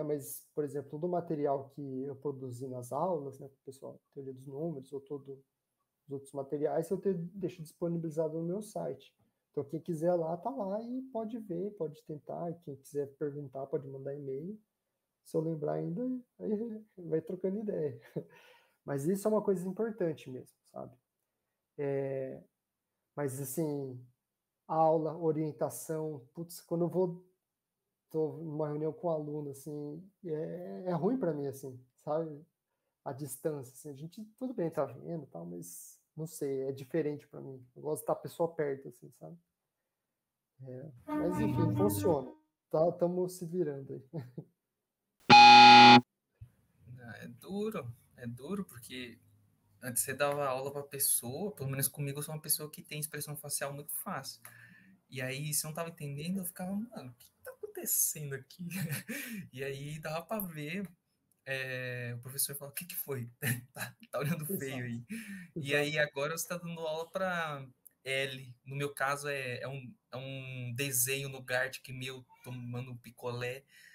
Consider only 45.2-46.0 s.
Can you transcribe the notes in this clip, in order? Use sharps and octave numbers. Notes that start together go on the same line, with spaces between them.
B2 G#5